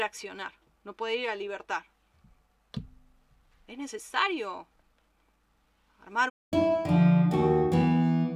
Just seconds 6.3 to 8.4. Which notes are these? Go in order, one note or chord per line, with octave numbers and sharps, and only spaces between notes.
E4
D3 F3
D#2 F#4
E3 B3